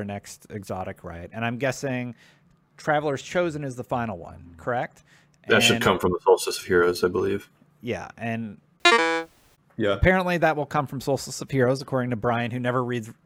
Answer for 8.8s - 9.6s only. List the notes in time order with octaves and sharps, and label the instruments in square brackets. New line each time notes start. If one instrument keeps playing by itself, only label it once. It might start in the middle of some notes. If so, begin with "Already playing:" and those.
[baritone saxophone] F4
A#3
E3